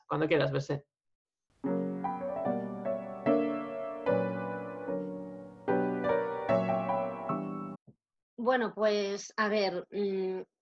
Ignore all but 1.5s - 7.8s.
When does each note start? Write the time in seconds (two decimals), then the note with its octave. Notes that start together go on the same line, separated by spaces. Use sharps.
1.64 C#3 F#3 A#3
2.04 G5 B5
2.21 C#5
2.28 D5
2.36 E5
2.45 B2 G3 A#3 D5 F#5
2.85 C#5 E5
3.26 D3 A#3 D4 C#5 E5
4.06 A#2 F#3 C#4 B4 D5
4.88 D3 F#3 C#4 A#4 C#5
5.68 B2 F#3 B3 D4 G4 B4
6.04 D5
6.09 A#4 C#5
6.49 A#2 F#3 C#4 C#5 E5
6.69 E5 G5
6.89 G5 B5
7.29 E3 G3 B3 D4 C#6 E6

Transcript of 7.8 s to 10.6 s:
Bueno, pues a ver, mm,